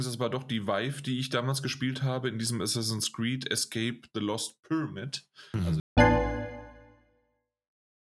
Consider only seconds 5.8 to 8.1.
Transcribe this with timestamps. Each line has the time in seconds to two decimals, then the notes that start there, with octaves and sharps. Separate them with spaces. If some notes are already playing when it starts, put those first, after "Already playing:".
5.97 A1 B3 D4 G#5 C6